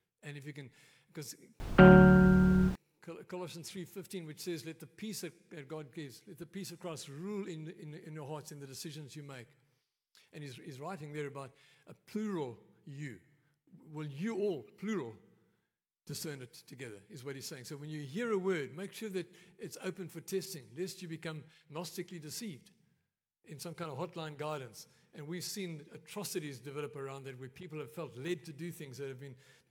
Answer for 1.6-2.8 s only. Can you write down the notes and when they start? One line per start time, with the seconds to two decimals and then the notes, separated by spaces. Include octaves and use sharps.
1.78 D2 F#3 F6 G6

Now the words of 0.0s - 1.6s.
And if you can, because